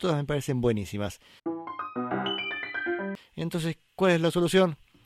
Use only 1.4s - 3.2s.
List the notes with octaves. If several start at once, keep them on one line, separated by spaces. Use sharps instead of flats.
E3
C6
D#6
B2
C2
F#7
D7
A6
B6
G6
F4
G3